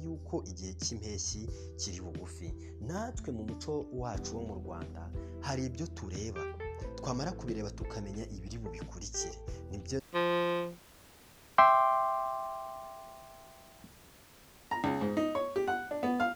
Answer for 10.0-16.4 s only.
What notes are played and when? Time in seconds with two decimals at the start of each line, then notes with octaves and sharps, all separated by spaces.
10.14 F3
11.58 E5 G5 C6 D6
14.71 A#5
14.84 C#2
15.01 G#2
15.17 D#4
15.35 C#5
15.56 G4
15.67 F#5
15.91 D4
16.03 B3
16.20 F5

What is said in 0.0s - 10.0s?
yuko igihe cy'impeshyi kiri bugufi. Natwe mu muco wacu wo mu rwanda hari ibyo tureba. Twamara kubireba tukamenya ibiri bubikurikire. Nibyo